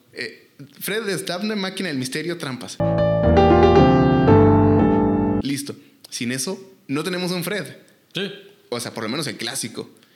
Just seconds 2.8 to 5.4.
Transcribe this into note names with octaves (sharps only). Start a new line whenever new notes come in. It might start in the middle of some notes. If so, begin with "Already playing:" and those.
Already playing: A1 A2 E3 A3 D5
D5
E1 E2 E3 A#3 D5
G4
F4
G4
D2 C3 F3 G4
G1 G2 E3 A3 A4
A1 G2 E3 G3 A4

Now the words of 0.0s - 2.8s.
Eh, Fred es Daphne, máquina del misterio, trampas.